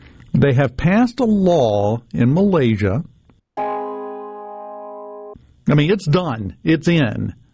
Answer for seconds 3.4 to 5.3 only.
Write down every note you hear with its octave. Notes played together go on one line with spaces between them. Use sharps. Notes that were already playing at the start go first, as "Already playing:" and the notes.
G#3 C4 B4 G#5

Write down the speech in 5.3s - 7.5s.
I mean, it's done. It's in.